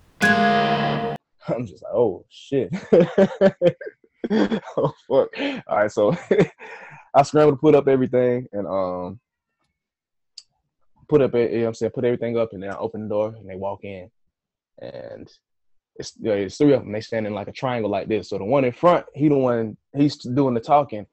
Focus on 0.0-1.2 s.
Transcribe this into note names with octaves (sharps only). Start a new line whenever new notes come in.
D2 G#3 A3 A#4 F5 F#6 G#6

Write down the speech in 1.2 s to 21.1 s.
I'm just like, oh shit. oh fuck. All right, so I scrambled to put up everything and um put up you know I'm saying, put everything up and then I open the door and they walk in. And it's there's three of them. They stand in like a triangle like this. So the one in front, he the one he's doing the talking.